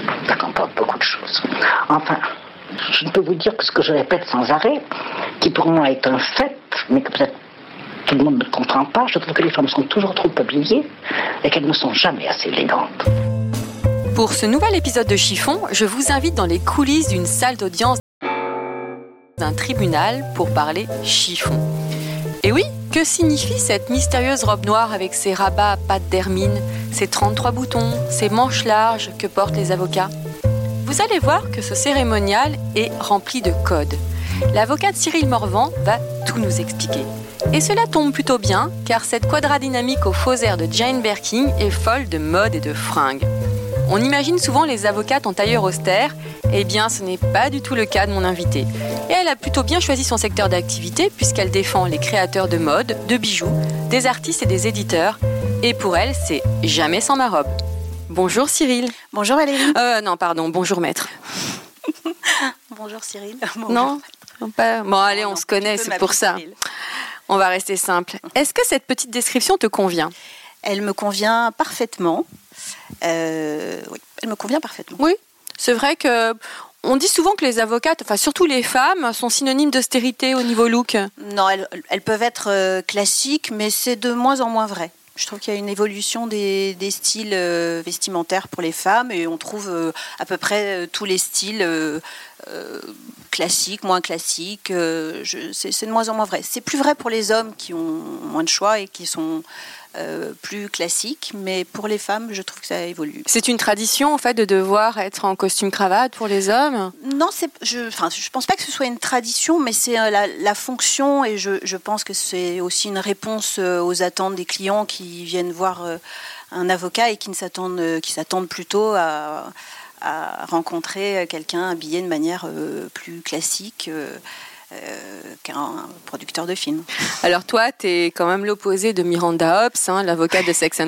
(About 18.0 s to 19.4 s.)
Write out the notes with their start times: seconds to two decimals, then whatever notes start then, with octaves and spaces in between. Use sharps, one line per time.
18.22 C3 C#4 F#4 A#4 C5 A5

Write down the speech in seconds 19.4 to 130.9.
d'un tribunal pour parler chiffon. Et oui, que signifie cette mystérieuse robe noire avec ses rabats à pattes d'hermine, ses 33 boutons, ses manches larges que portent les avocats? Vous allez voir que ce cérémonial est rempli de codes. L'avocat Cyril Morvan va tout nous expliquer. Et cela tombe plutôt bien, car cette quadradynamique au faux air de Jane Birkin est folle de mode et de fringues. On imagine souvent les avocates en tailleur austère, eh bien ce n'est pas du tout le cas de mon invité. Et elle a plutôt bien choisi son secteur d'activité puisqu'elle défend les créateurs de mode, de bijoux, des artistes et des éditeurs. Et pour elle, c'est jamais sans ma robe. Bonjour Cyril. Bonjour Valérie. Euh, non, pardon, bonjour maître. bonjour Cyril. non, pas... Bon, allez, on se connaît, c'est pour ça. On va rester simple. Est-ce que cette petite description te convient? Elle me convient parfaitement. Euh, oui, elle me convient parfaitement. Oui, c'est vrai que on dit souvent que les avocates, enfin surtout les femmes, sont synonymes d'austérité au niveau look. Non, elles, elles peuvent être euh, classiques, mais c'est de moins en moins vrai. Je trouve qu'il y a une évolution des, styles euh, vestimentaires pour les femmes et on trouve euh, à peu près euh, tous les styles classiques, moins classiques. c'est de moins en moins vrai. C'est plus vrai pour les hommes qui ont moins de choix et qui sont euh, plus classique, mais pour les femmes, je trouve que ça évolue. C'est une tradition en fait de devoir être en costume cravate pour les hommes? Non, c'est, je, enfin, je pense pas que ce soit une tradition, mais c'est euh, la, fonction et je, je pense que c'est aussi une réponse euh, aux attentes des clients qui viennent voir un avocat et qui ne s'attendent, qui s'attendent plutôt à, à rencontrer quelqu'un habillé de manière plus classique. Euh, qu'un producteur de films. Alors toi, tu es quand même l'opposé de Miranda Hobbs, hein, l'avocat de Sex and